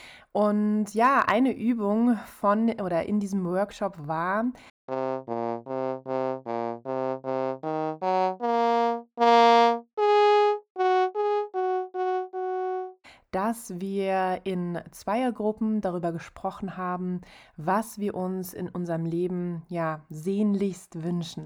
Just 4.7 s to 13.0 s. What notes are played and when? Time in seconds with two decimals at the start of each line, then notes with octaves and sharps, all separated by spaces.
4.88 C3
5.28 A#2
5.67 C3
6.07 C3
6.46 A#2
6.85 C3
7.24 C3
7.63 D#3
8.02 F#3
8.42 A#3
9.19 A#3
9.98 G#4
10.77 F#4
11.15 G#4
11.55 F#4
11.95 F#4
12.34 F#4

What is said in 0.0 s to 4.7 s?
Und ja, eine Übung von oder in diesem Workshop war,